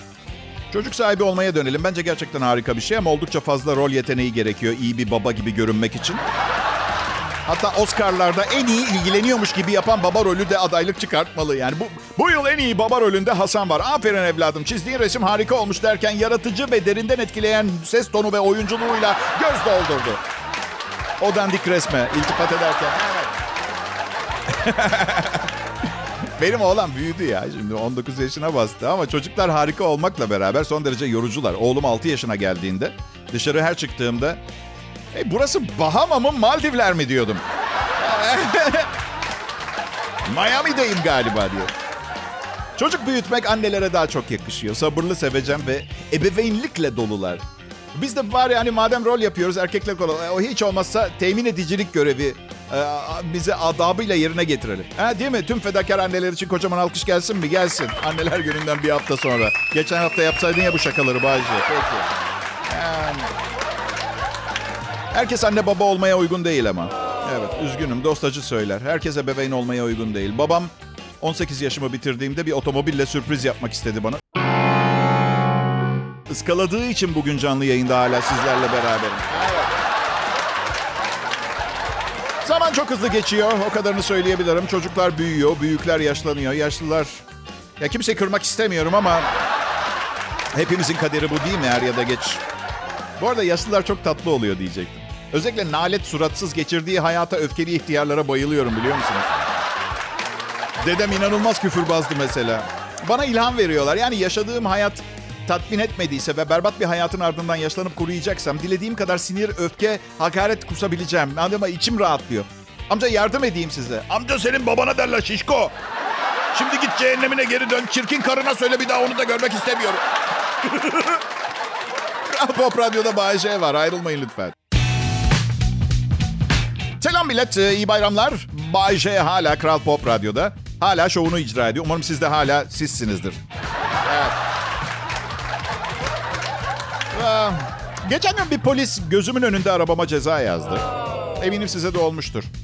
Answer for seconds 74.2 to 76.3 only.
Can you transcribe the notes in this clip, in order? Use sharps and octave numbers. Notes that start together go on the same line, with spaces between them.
C2 F#3 C#4 D#4 F4 F#4 A4